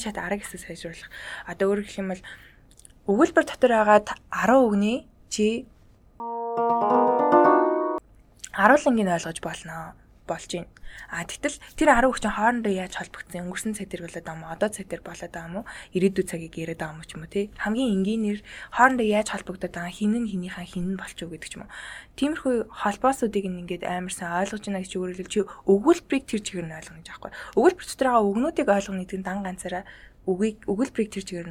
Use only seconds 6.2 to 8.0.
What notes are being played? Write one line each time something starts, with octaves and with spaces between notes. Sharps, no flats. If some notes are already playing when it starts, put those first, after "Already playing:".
Already playing: A#3
A#3
A#3
G#3
A#3 B3
B3
D4
D4 F4
D#4 F#4